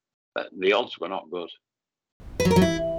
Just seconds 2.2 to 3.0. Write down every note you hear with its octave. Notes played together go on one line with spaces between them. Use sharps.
B4
F#3
A#4
F#3
E4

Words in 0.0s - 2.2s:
uh, the odds were not good.